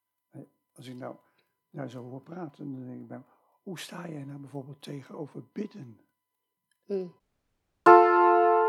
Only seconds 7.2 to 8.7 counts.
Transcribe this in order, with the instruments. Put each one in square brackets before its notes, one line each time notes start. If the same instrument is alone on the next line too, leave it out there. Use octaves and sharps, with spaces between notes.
[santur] F4 A4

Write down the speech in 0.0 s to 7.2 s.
Als ik nou, nou zo hoor praten, dan denk ik bij me, hoe sta jij nou bijvoorbeeld tegenover bidden? Mm,